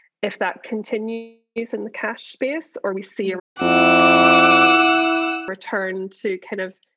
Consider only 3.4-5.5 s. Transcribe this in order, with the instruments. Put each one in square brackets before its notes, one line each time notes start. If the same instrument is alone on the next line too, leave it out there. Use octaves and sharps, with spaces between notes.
[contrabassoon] F2 [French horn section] E4 [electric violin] F#5 E6 [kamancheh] D6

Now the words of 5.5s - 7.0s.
return to kind of